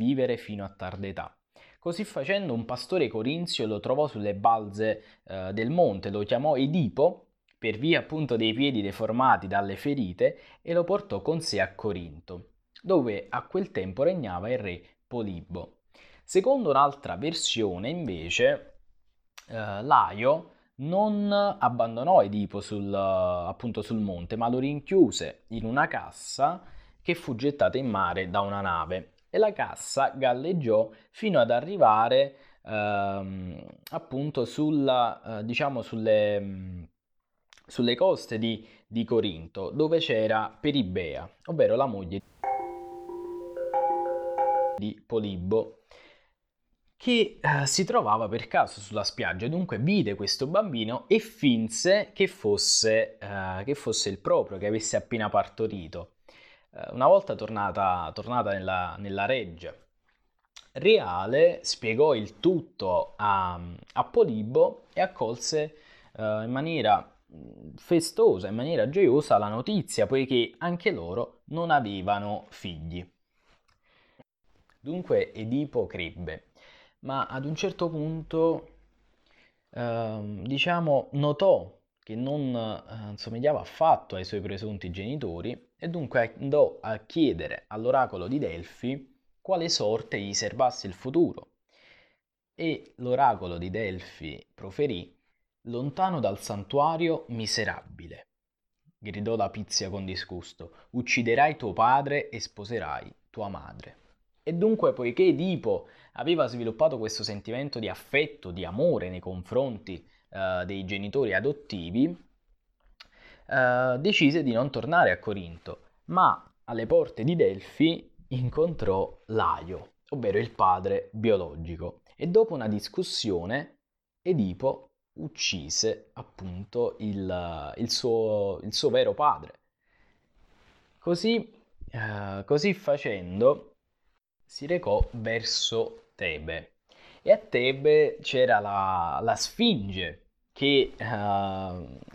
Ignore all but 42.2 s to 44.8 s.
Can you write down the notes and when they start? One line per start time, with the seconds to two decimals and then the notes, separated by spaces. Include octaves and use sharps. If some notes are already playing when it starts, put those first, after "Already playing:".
42.44 C5 G5
42.59 F4
42.76 F4
42.92 F4
43.09 F4
43.24 F4
43.40 C5
43.57 C5
43.74 C5 G#5
43.90 F4
44.06 C5
44.22 C5
44.38 C5 G#5
44.55 C5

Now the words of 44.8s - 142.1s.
di Polibo, che eh, si trovava per caso sulla spiaggia, dunque vide questo bambino e finse che fosse, eh, che fosse il proprio, che avesse appena partorito. Eh, una volta tornata, tornata nella, nella, reggia reale, spiegò il tutto a, a Polibo e accolse eh, in maniera mm, festosa, in maniera gioiosa la notizia, poiché anche loro non avevano figli. Dunque Edipo crebbe ma ad un certo punto, eh, diciamo, notò che non eh, somigliava affatto ai suoi presunti genitori e dunque andò a chiedere all'oracolo di Delfi quale sorte gli serbasse il futuro. E l'oracolo di Delfi proferì Lontano dal santuario, miserabile. Gridò la Pizia con disgusto, ucciderai tuo padre e sposerai tua madre. E dunque, poiché Edipo aveva sviluppato questo sentimento di affetto, di amore nei confronti eh, dei genitori adottivi, eh, decise di non tornare a Corinto, ma alle porte di Delfi incontrò Laio, ovvero il padre biologico, e dopo una discussione Edipo uccise appunto il, il, suo, il suo, vero padre. Così, eh, così facendo si recò verso Tebe e a Tebe c'era la, la Sfinge che, uh,